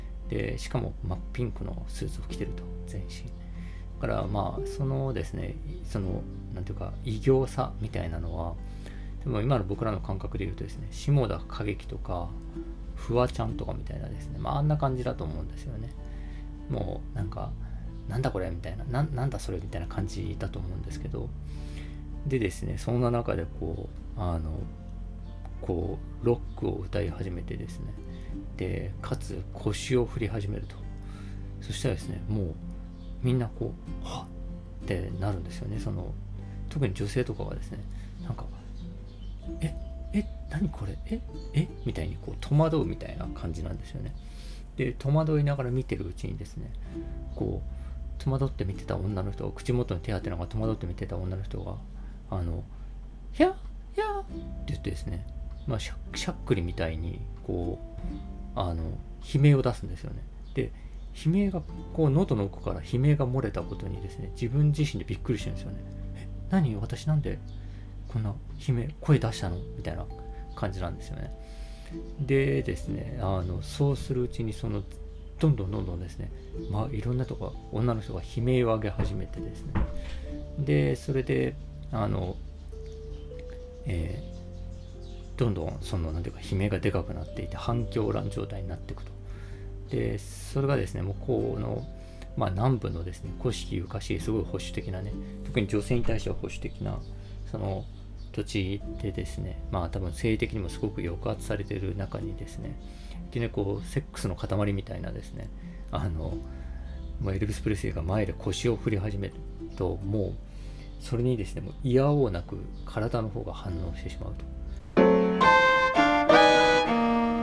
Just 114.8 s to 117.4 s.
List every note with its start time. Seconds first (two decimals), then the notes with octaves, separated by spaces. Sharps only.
114.97 F#3 A3 C4
115.41 C5 A5 C6
115.94 D4 F5
116.29 D#4 B4 D5 G#5
116.87 A#3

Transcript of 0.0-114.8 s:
でしかも真っピンクのスーツを着てると全身。だからまあそのですねそのなんていうか異形さみたいなのはでも今の僕らの感覚で言うとですね下田景樹とかフワちゃんとかみたいなですねまああんな感じだと思うんですよね。もうなんかなんだこれみたいななんだそれみたいな感じだと思うんですけど。でですねそんな中でこうあのこうロックを歌い始めてですね。でかつ腰を振り始めると。そしたらですねもうみんなこうはっってなるんですよね。その特に女性とかはですねなんか何これ？え？え？みたいにこう戸惑うみたいな感じなんですよね。で戸惑いながら見てるうちにですねこう戸惑って見てた女の人が口元に手当てながら戸惑って見てた女の人があの「ひゃひゃって言ってですねまあしゃしゃっくりみたいにこうあの悲鳴を出すんですよね。で悲鳴がこう喉の奥から悲鳴が漏れたことにですね自分自身でびっくりしてるんですよねえ？何？私なんでこんな悲鳴声出したの？みたいな感じなんですよね。でですねあのそうするうちにそのどんどんどんどんですね、まあ、いろんなとこ女の人が悲鳴を上げ始めてですね。でそれであの、えー、どんどんその何ていうか悲鳴がでかくなっていて反響乱状態になっていくと。でそれがですね向こうのまあ、南部のですね古式ゆかしいすごい保守的なね特に女性に対しては保守的なその土地でですねまあ多分性的にもすごく抑圧されてる中にですねいきなりこうセックスの塊みたいなですねあの、まあ、エルビス・プレスリーが前で腰を振り始めるともうそれにですねもう嫌おうなく体の方が反応してしまうと。